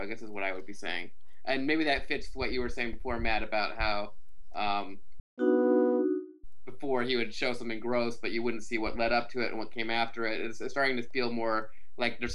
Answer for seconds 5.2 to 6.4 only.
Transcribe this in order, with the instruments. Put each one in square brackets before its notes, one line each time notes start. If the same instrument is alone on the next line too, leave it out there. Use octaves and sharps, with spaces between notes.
[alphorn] B3 [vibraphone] D4 D#4 F#4